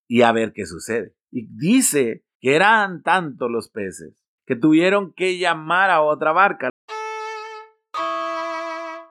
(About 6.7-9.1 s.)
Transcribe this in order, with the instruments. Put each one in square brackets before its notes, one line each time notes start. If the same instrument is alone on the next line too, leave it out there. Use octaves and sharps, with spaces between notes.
[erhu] A4
[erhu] E4 [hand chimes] C#6 D#6